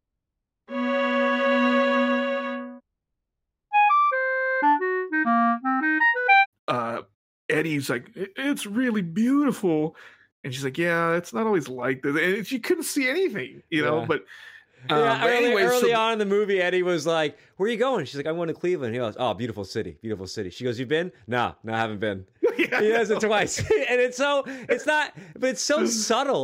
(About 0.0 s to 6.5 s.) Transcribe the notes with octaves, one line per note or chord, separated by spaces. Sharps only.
B3 C#5
G#5
D6
C5
D4
F#4
D#4
A#3
C4
D#4
A#5
B4
G5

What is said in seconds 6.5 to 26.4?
uh Eddie's like it's really beautiful and she's like yeah it's not always like this and she couldn't see anything you know yeah. but um, yeah, early, anyway, early so, on in the movie, Eddie was like, "Where are you going?" She's like, "I'm going to Cleveland." He goes, "Oh, beautiful city, beautiful city." She goes, "You've been?" No, no, I haven't been. yeah, he does it twice, and it's so it's not, but it's so subtle.